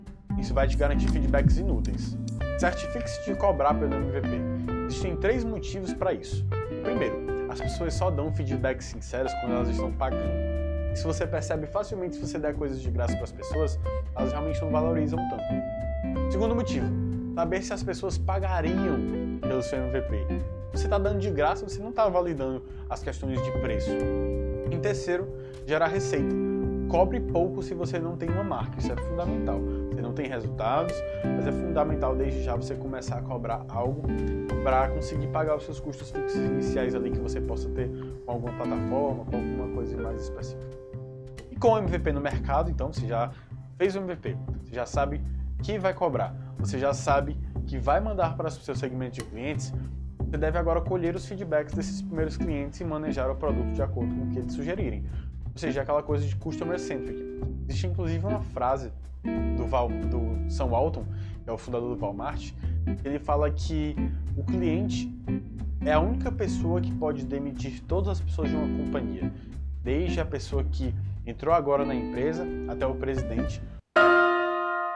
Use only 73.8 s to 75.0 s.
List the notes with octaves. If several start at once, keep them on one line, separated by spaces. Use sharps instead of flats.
F4 D#5 F6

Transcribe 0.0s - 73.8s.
Isso vai te garantir feedbacks inúteis. Certifique-se de cobrar pelo MVP. Existem três motivos para isso. Primeiro, as pessoas só dão feedbacks sinceros quando elas estão pagando. Se você percebe facilmente se você der coisas de graça para as pessoas, elas realmente não valorizam tanto. Segundo motivo, saber se as pessoas pagariam pelo seu MVP. Você está dando de graça, você não está validando as questões de preço. Em terceiro, gerar receita. Cobre pouco se você não tem uma marca, isso é fundamental. Você não tem resultados, mas é fundamental desde já você começar a cobrar algo para conseguir pagar os seus custos fixos iniciais ali que você possa ter com alguma plataforma, com alguma coisa mais específica. E com o MVP no mercado, então, você já fez o MVP, você já sabe que vai cobrar, você já sabe que vai mandar para o seu segmento de clientes, você deve agora colher os feedbacks desses primeiros clientes e manejar o produto de acordo com o que eles sugerirem. Ou seja, aquela coisa de customer centric. Existe inclusive uma frase do, Val, do Sam Walton, que é o fundador do Walmart, ele fala que o cliente é a única pessoa que pode demitir todas as pessoas de uma companhia, desde a pessoa que entrou agora na empresa até o presidente,